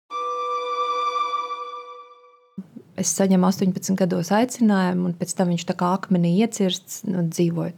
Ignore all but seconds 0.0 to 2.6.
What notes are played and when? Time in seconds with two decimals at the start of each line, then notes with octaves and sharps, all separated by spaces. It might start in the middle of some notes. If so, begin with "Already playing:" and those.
0.11 B4 D6